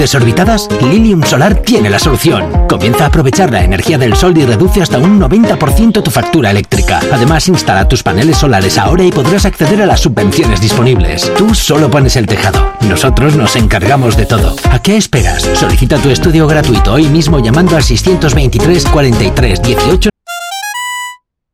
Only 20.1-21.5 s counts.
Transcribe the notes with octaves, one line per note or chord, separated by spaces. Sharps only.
F5
F5
G5
G#5
B5